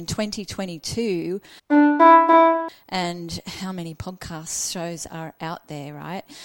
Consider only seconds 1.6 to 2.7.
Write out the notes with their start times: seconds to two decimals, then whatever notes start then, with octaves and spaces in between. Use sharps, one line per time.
1.71 D4
2.00 E4
2.29 E4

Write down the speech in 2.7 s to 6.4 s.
and how many podcast shows are out there right